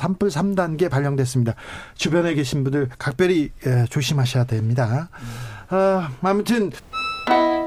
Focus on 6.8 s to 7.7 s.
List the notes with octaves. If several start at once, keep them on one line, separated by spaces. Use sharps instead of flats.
E6
B3 E4 D#5 F#5